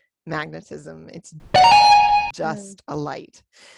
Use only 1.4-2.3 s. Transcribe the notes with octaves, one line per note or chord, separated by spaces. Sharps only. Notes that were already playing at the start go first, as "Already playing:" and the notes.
F#5
A#5
G#5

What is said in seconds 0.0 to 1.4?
magnetism. It's mm.